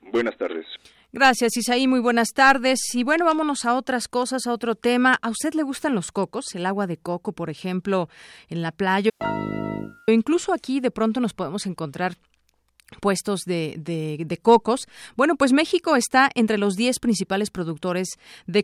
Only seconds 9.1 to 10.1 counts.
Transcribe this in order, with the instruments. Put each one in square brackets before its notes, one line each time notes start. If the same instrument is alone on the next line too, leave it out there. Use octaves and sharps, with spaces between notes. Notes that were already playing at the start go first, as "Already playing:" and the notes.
[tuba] G#1 [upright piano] E5 A#5 F6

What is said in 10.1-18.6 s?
o incluso aquí de pronto nos podemos encontrar puestos de, de, cocos. Bueno, pues México está entre los 10 principales productores de